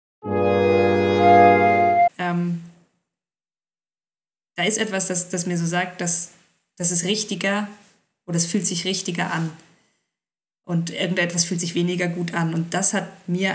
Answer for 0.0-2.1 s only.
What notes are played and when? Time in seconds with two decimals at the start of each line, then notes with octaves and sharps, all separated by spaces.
0.25 G2 A#2 G#4
1.17 F5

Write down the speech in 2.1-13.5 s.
ähm, da ist etwas, das, das mir so sagt, dass das ist richtiger oder es fühlt sich richtiger an. Und irgendetwas fühlt sich weniger gut an. Und das hat mir